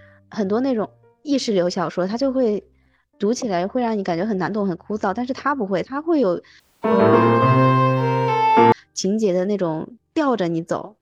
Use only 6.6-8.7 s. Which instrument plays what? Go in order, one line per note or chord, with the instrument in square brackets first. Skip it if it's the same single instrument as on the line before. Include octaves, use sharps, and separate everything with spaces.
[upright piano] A3 [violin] A#4
[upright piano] G3
A2 A3
[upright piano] A#2 A#3 [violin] C5
[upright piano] C3 C4
[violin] A#4
A4
[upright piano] A#2 A#3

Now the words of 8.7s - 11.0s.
情节的那种吊着你走。